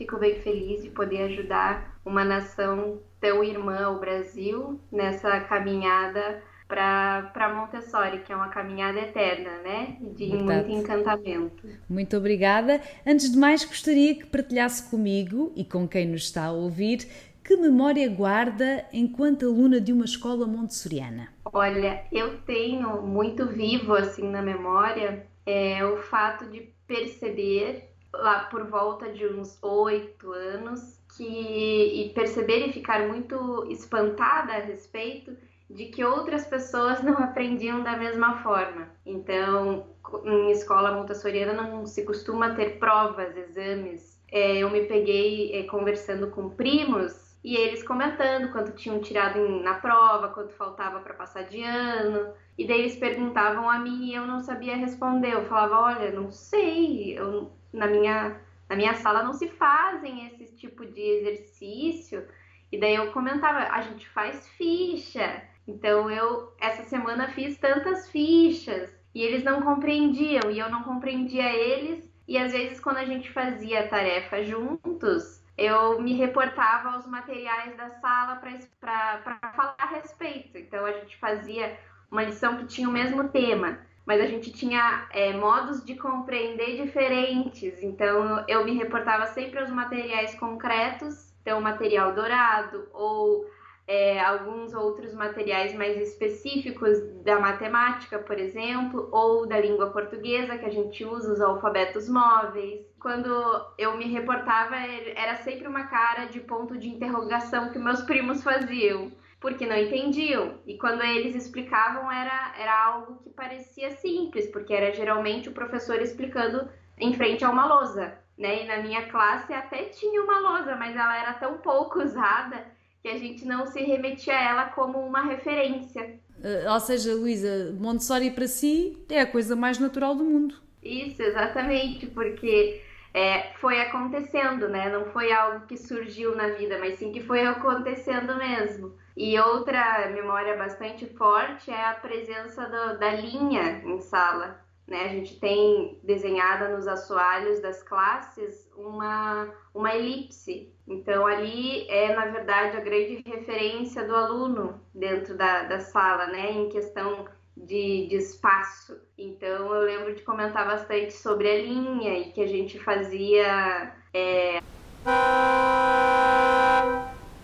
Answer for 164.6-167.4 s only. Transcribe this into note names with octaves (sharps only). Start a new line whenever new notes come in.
C4 B4 G5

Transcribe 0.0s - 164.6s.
Fico bem feliz de poder ajudar uma nação tão irmã ao Brasil nessa caminhada para Montessori, que é uma caminhada eterna, né? De Verdade. muito encantamento. Muito obrigada. Antes de mais, gostaria que partilhasse comigo e com quem nos está a ouvir que memória guarda enquanto aluna de uma escola montessoriana? Olha, eu tenho muito vivo assim na memória é, o fato de perceber lá por volta de uns oito anos que e perceber e ficar muito espantada a respeito de que outras pessoas não aprendiam da mesma forma. Então, em escola montessoriana não se costuma ter provas, exames. É, eu me peguei é, conversando com primos e eles comentando quanto tinham tirado na prova, quanto faltava para passar de ano. E daí eles perguntavam a mim e eu não sabia responder. Eu falava, olha, não sei, eu, na, minha, na minha sala não se fazem esse tipo de exercício. E daí eu comentava, a gente faz ficha. Então eu essa semana fiz tantas fichas e eles não compreendiam e eu não compreendia eles. E às vezes quando a gente fazia a tarefa juntos, eu me reportava aos materiais da sala para falar a respeito. Então a gente fazia uma lição que tinha o mesmo tema, mas a gente tinha é, modos de compreender diferentes. Então eu me reportava sempre aos materiais concretos, então material dourado ou é, alguns outros materiais mais específicos da matemática, por exemplo, ou da língua portuguesa, que a gente usa os alfabetos móveis. Quando eu me reportava, era sempre uma cara de ponto de interrogação que meus primos faziam, porque não entendiam. E quando eles explicavam, era, era algo que parecia simples, porque era geralmente o professor explicando em frente a uma lousa. Né? E na minha classe até tinha uma lousa, mas ela era tão pouco usada que a gente não se remetia a ela como uma referência. Uh, ou seja, Luísa, Montessori para si é a coisa mais natural do mundo. Isso, exatamente, porque é, foi acontecendo, né? Não foi algo que surgiu na vida, mas sim que foi acontecendo mesmo. E outra memória bastante forte é a presença do, da linha em sala. Né? A gente tem desenhada nos assoalhos das classes uma, uma elipse. Então, ali é, na verdade, a grande referência do aluno dentro da, da sala, né? em questão de, de espaço. Então, eu lembro de comentar bastante sobre a linha e que a gente fazia é,